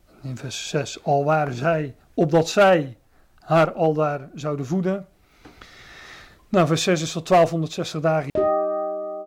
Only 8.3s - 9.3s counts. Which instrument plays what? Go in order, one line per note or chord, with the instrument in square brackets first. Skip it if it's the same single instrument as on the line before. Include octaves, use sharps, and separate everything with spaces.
[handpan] G4 D#5